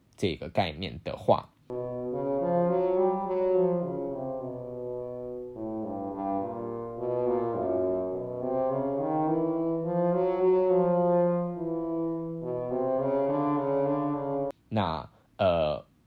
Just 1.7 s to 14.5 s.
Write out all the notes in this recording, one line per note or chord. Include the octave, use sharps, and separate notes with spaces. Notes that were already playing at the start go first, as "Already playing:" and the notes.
Already playing: B2
C#3
F3
F#3
G3
F#3
F3
C#3
C3
B2
A2
G2
G2
A#2
B2
A#2
F#2
B2
C3
C#3
D#3
E3
F3
F#3
F#3
F3
E3
B2
C3
C#3
D3
C#3
D3
C#3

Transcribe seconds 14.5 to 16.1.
那呃，